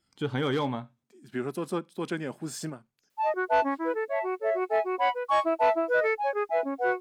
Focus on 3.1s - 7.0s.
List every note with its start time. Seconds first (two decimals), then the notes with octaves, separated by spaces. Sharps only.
3.19 D#5 A5
3.34 F#4
3.49 B4 E5 A5
3.64 C#4
3.79 E4 B4
3.94 A4
4.09 C#5 E5 A5
4.24 F#4
4.39 A4 C#5 E5
4.54 F#4
4.69 A4 E5 G#5
4.84 F#4
4.99 C#5 F#5 B5
5.14 B4
5.29 D#5 G#5 C#6
5.44 E4
5.59 B4 E5 A5
5.74 E4
5.89 B4 D#5
6.04 A4
6.19 C#5 G#5
6.34 G#4
6.48 B4 E5 G#5
6.63 C#4
6.79 F#4 B4 F#5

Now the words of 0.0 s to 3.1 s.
就很有用吗？比如说做做做正念呼吸嘛，